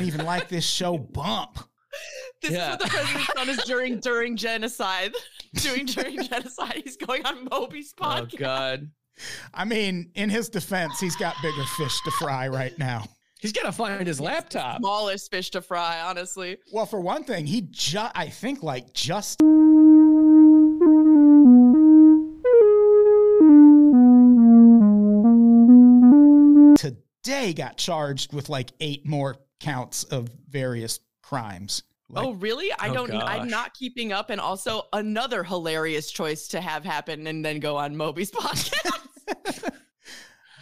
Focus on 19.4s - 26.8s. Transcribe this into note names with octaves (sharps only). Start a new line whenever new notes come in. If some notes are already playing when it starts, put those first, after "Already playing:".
Already playing: D#4
F4
D#4
D#4
D4
B3
D#4
B4
A#4
G#4
G#4
D#4
D4
B3
A#3
G#3
A#3
B3
B3
D4
D4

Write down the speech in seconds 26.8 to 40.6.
today got charged with like eight more counts of various crimes. Like, oh, really? I Oh, don't. I'm not keeping up. And also, another hilarious choice to have happen and then go on Moby's podcast.